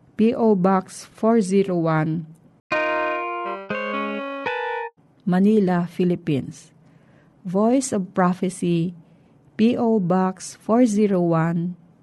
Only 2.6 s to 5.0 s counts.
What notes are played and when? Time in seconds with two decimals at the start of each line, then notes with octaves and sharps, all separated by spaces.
2.72 D#4 F4 A#4
3.45 G3
3.70 G#3 C5 C#5
3.93 C#4
4.46 A#4 B4 G#5 A5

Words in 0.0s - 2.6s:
P.O. Box 401,